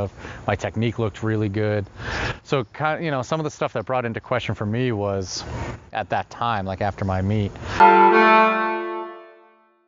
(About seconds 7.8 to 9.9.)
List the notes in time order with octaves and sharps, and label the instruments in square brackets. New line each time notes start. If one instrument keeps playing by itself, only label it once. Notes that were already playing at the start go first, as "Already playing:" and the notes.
Already playing: [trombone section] G3 [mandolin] F4 A4 D5 A5
[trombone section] A3